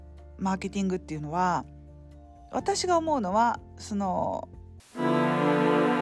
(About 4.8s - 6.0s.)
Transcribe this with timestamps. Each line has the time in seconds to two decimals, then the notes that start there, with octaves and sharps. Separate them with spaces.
4.96 D3 F3 B3 E4
5.35 D4